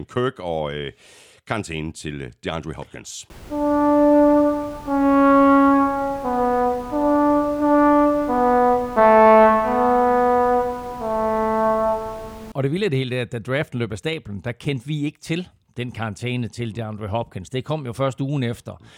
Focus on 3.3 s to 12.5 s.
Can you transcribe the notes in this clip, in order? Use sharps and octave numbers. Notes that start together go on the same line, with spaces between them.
D4
C#4
B3
D4
D4
B3
A3
B3
A3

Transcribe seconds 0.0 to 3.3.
Kirk og... Karantæne til DeAndre Hopkins.